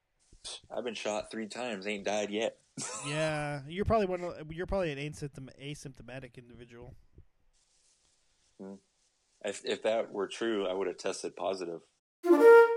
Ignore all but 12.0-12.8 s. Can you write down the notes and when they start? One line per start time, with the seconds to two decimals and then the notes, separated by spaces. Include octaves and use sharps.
12.24 F4
12.31 D4
12.39 A#4